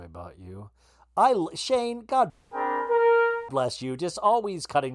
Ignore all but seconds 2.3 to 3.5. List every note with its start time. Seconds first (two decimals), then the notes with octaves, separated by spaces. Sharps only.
2.54 C4 D4 G#4 A#4 G5 B5
2.90 A#4